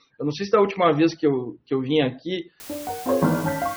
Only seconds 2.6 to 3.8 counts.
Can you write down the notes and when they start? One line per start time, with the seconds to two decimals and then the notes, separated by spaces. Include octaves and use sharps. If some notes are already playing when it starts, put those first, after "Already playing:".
2.69 D4
2.87 A#4 F#5
3.06 C4 F4 G#4 A#4 C5 C#5
3.22 G#1 E3 A#3 B3 D#4 F6
3.44 G#1 C#4 A5 G6 B6
3.62 F5 C#6